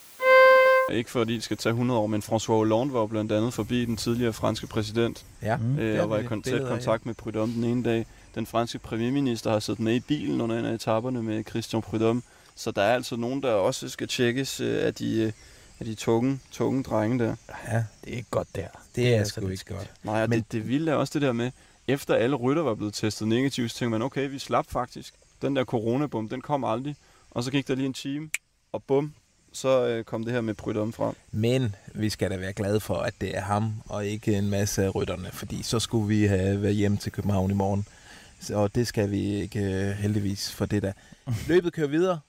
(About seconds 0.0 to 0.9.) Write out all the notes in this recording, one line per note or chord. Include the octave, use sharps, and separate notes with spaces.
C5